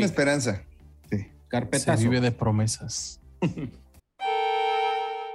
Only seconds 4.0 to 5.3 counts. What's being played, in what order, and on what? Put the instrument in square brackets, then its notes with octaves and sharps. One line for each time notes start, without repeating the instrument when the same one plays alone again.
[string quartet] A4 A#4 G5